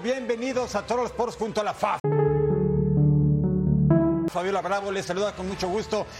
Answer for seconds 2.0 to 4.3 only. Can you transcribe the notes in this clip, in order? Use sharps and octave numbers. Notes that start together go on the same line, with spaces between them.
D3 G#4
A4
G#4
D2
F#3
D2
D3
D2
F#3
D2
E3 E4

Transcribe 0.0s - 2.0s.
Bienvenidos a Toros Sports junto a la FA.